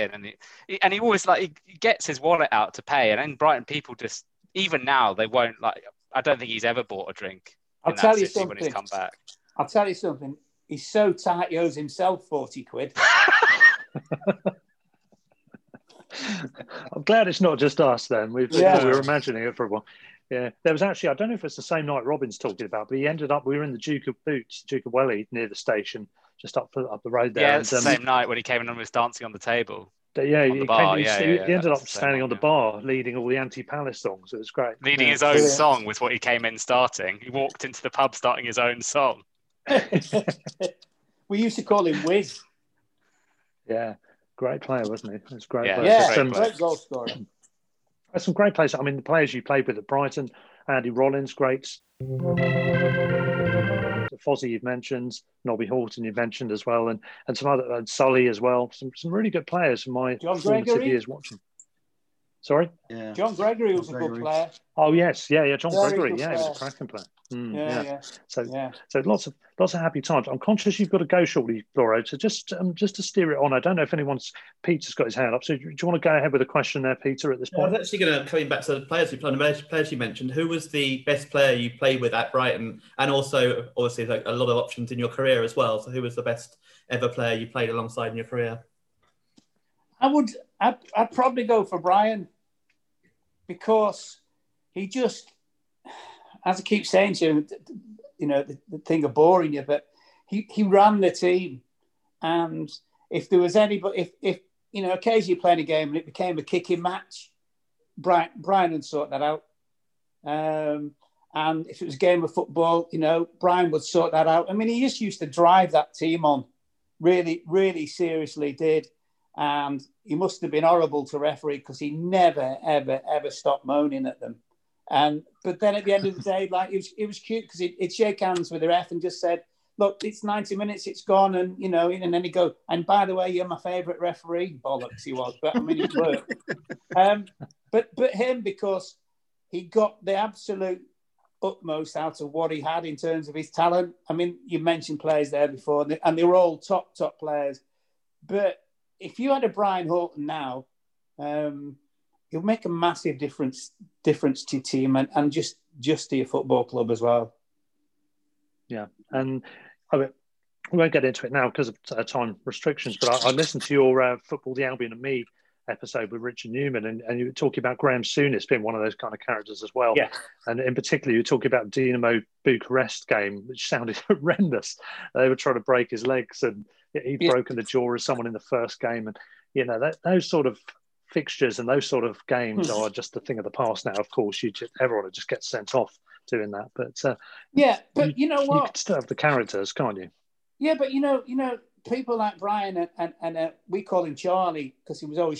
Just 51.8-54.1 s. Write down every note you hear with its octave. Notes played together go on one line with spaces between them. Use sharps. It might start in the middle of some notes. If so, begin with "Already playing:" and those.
C3
F3
C3 E5
F3
C3 C5
F3
C3 A#4
F3
A2 C5
G3
A2 A#4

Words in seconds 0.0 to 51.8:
in, and he, and he always like he gets his wallet out to pay. And in Brighton, people just even now they won't like. I don't think he's ever bought a drink. I'll tell you something. When he's come back, I'll tell you something. He's so tight he owes himself forty quid. I'm glad it's not just us. Then we've yeah. we were imagining it for a while. Yeah, there was actually I don't know if it's the same night Robin's talking about, but he ended up we were in the Duke of Boots, Duke of Welly near the station, just up up the road there. Yeah, it's and, the um, same night when he came in and was dancing on the table. Yeah, he, came, yeah, he, yeah, he ended up standing on the bar leading all the anti-Palace songs. It was great. Leading his own song was what he came in starting. He walked into the pub starting his own song. we used to call him Wiz. Yeah, great player, wasn't he? It was great. Yeah, player. yeah great, great goal scorer. There's some great players. I mean, the players you played with at Brighton, Andy Rollings, great.